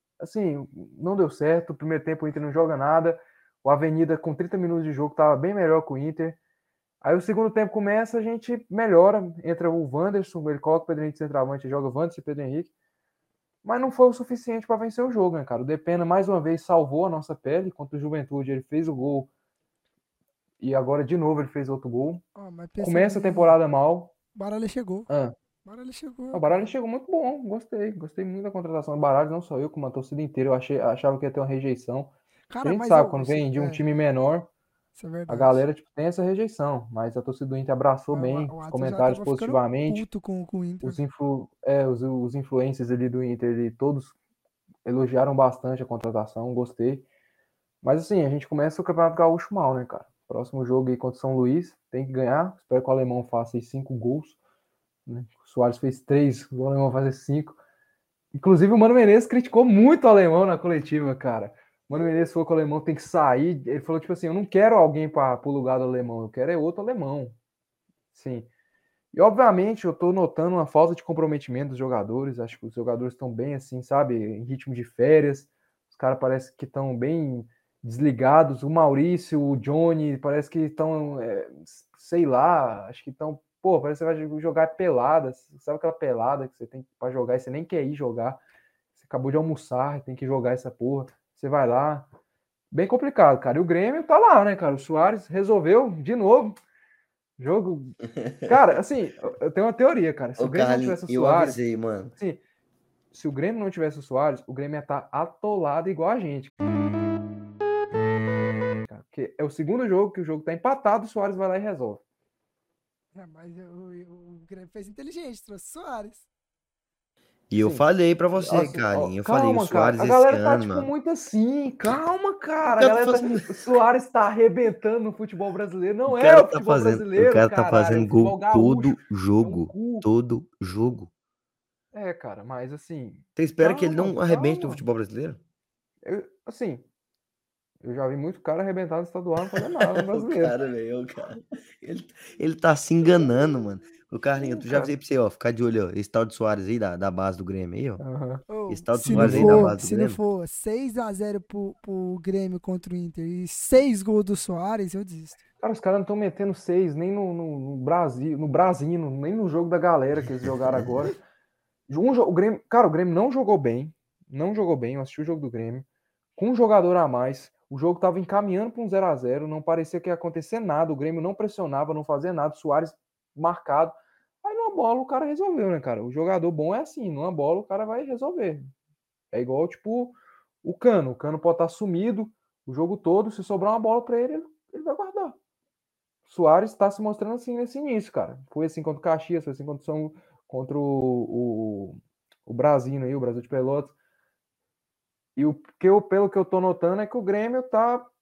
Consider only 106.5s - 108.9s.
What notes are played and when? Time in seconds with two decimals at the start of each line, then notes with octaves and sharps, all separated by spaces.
106.60 G#2 D4
106.67 E4
106.75 D4
106.93 E4
107.60 G#4
107.94 A2 A4
108.27 B4
108.61 B4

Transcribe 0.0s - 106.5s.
Assim, não deu certo. O primeiro tempo o Inter não joga nada. O Avenida, com 30 minutos de jogo, tava bem melhor que o Inter. Aí o segundo tempo começa, a gente melhora. Entra o Wanderson, ele coloca o Pedro Henrique centroavante, joga o Wanderson e Pedro Henrique. Mas não foi o suficiente para vencer o jogo, né, cara? O Depena mais uma vez salvou a nossa pele contra o Juventude. Ele fez o gol e agora de novo ele fez outro gol. Começa a temporada mal. Baralha chegou. Ah, Baralha chegou. o Baralho chegou muito bom, gostei. Gostei muito da contratação do Baralho, não só eu, como a torcida inteira. Eu achei, achava que ia ter uma rejeição. Cara, a gente sabe, eu- quando vem de um é, time menor, Isso é a verdade. galera tipo, tem essa rejeição. Mas a torcida do Inter abraçou Ah, o- bem os comentários positivamente. Com, com o Inter. os, influ, é, os, os influencers ali do Inter, ele, todos elogiaram bastante a contratação, gostei. Mas assim, a gente começa o Campeonato Gaúcho mal, né, cara? Próximo jogo aí contra o São Luís, tem que ganhar. Espero que o alemão faça aí cinco gols. né? O Soares fez três, o alemão fazer cinco. Inclusive, o Mano Menezes criticou muito o alemão na coletiva, cara. Mano Menezes falou que o alemão tem que sair. Ele falou, tipo assim, eu não quero alguém para o lugar do alemão, eu quero é outro alemão. Sim. E obviamente eu tô notando uma falta de comprometimento dos jogadores. Acho que os jogadores estão bem assim, sabe, em ritmo de férias. Os caras parecem que estão bem desligados. O Maurício, o Johnny, parece que estão, é, sei lá, acho que estão, pô, parece que vai jogar pelada. Sabe aquela pelada que você tem para jogar e você nem quer ir jogar? Você acabou de almoçar, tem que jogar essa porra. Você vai lá. Bem complicado, cara. E o Grêmio tá lá, né, cara? O Soares resolveu de novo. Jogo. Cara, assim, eu- tenho uma teoria, cara. Se Ô, o Grêmio não Carlinhos, tivesse o eu Soares, avisei, mano. assim, se o Grêmio não tivesse o Soares, o Grêmio ia estar atolado igual a gente,